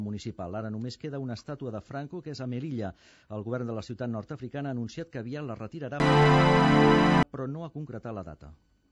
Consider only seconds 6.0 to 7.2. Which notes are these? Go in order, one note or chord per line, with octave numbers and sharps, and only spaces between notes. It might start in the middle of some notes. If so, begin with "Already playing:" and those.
Already playing: D3 F3 A3 C4 B5